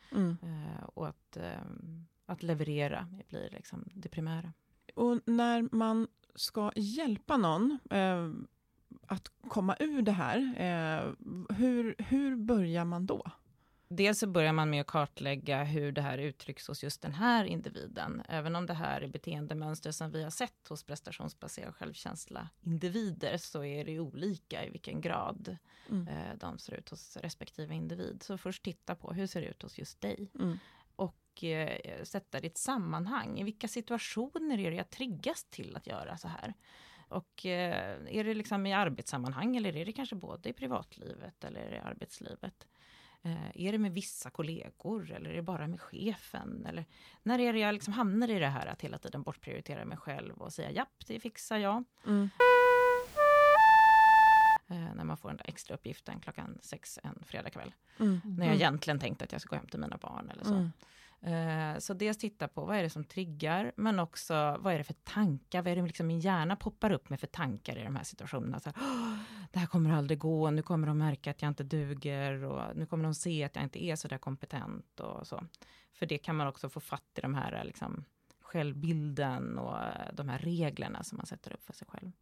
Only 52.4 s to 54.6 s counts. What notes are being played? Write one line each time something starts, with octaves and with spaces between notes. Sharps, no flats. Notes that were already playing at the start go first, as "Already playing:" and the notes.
Already playing: B4
D5
A5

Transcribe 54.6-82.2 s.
Eh, när man får den där extra uppgiften klockan sex en fredagkväll. Mm. När jag mm. egentligen tänkte att jag ska gå hem till mina barn eller så. Mm. Eh, så dels titta på vad är det som triggar, men också vad är det för tankar, vad är det liksom min hjärna poppar upp med för tankar i de här situationerna. Så här, det här kommer aldrig gå, nu kommer de märka att jag inte duger och nu kommer de se att jag inte är så där kompetent och så. För det kan man också få fatt i de här liksom, självbilden och de här reglerna som man sätter upp för sig själv.